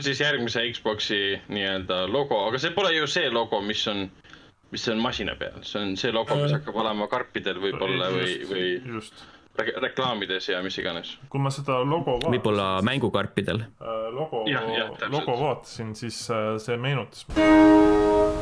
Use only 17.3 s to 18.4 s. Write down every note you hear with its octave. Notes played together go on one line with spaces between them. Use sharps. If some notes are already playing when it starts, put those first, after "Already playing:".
G#2 D#4